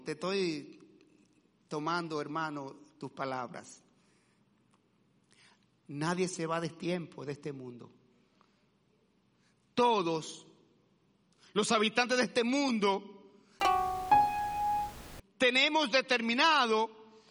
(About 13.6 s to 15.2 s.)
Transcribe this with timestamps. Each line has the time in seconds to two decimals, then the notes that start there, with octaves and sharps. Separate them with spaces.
13.61 F#4 G4
14.11 G#5